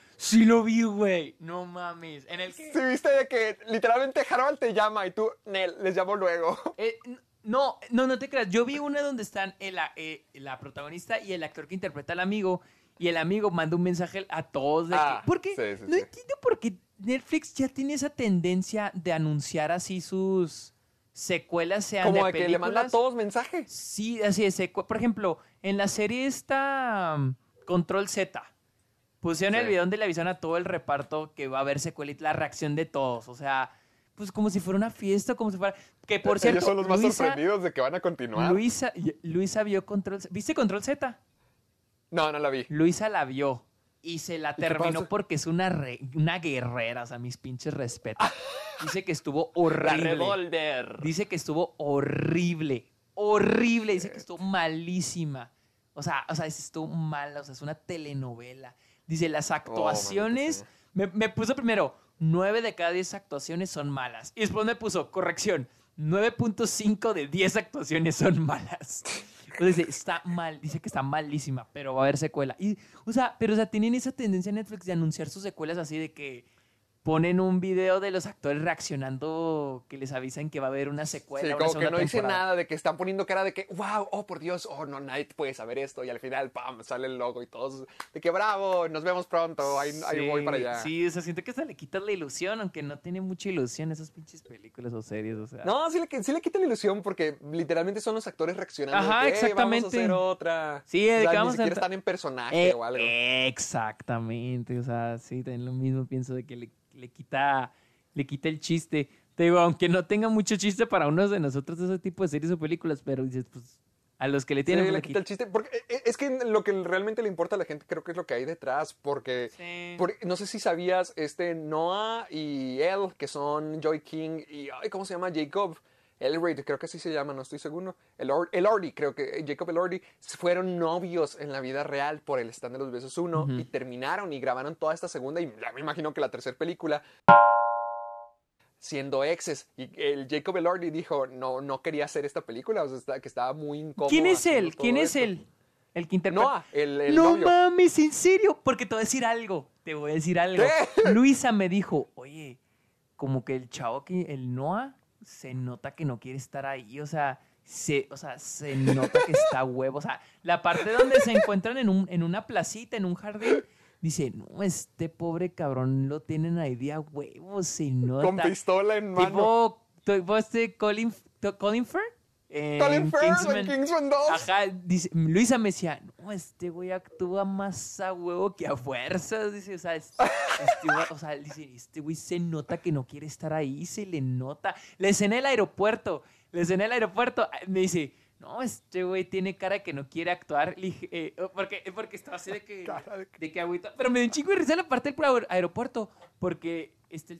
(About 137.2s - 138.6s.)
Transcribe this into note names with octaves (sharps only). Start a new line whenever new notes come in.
D5 F5 G#5 A#5 C6 F6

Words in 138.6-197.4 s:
siendo exes. Y el Jacob Elordi dijo, no, no quería hacer esta película, o sea, está- que estaba muy incómodo. ¿Quién es él? ¿Quién es esto. él? El que interpreta. Noah, el- el no novio. mames, ¿en serio? Porque te voy a decir algo. Te voy a decir algo. ¿Qué? Luisa me dijo, oye, como que el chavo que, el Noah, se nota que no quiere estar ahí. O sea, se, o sea, se nota que está huevo. O sea, la parte donde se encuentran en, un, en una placita, en un jardín. Dice, no, este pobre cabrón lo tienen ahí de a huevo, se nota. Con pistola en mano. Tipo, este Colin, Colin Firth. en Colin Firth en Kingsman 2. Ajá, dice, Luisa me decía, no, este güey actúa más a huevo que a fuerzas. Dice, o sea, es- este güey- o sea, dice, este güey se nota que no quiere estar ahí, se le nota. La escena del aeropuerto, la escena del aeropuerto, me dice, no, este güey tiene cara que no quiere actuar. Le eh, porque, porque estaba así de que, de que- agüita. Pero me dio un chingo de risa la parte del aer- aeropuerto, porque este el